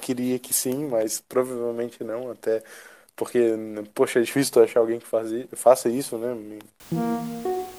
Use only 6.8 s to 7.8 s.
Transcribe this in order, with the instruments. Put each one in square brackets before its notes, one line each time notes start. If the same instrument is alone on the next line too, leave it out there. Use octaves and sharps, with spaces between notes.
[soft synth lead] E3 [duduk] A#3
[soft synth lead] F#4